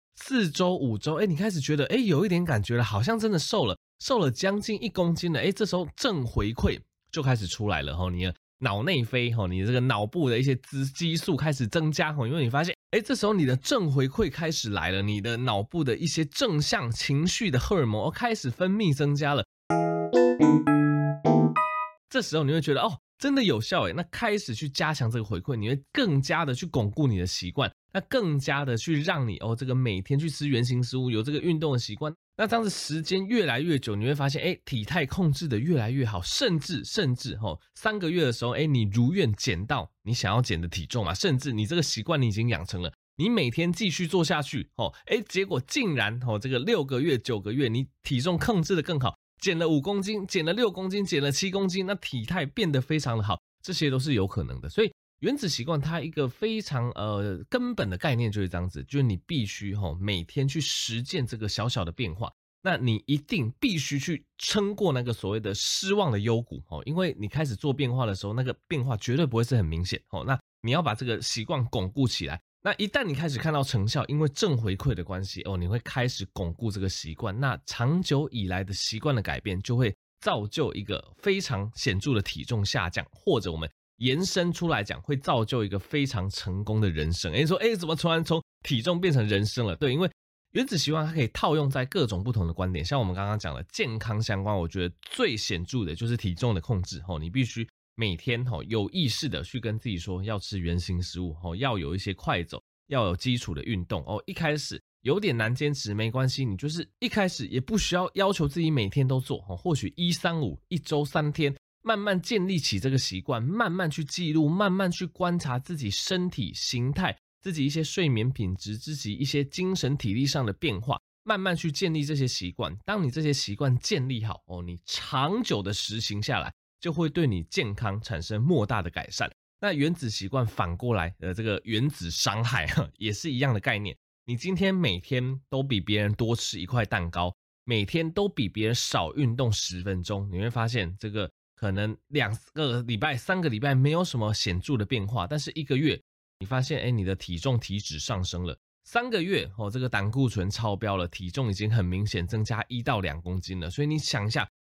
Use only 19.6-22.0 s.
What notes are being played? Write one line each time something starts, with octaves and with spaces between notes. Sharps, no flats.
E3 G#4 D#5 F5
B3 F4 B4 A5
D3 D#3 B3 A4 B4
D3 E5 G#5
D#3 A#3 B3 E4 G4 A4
D#5 B5 D#6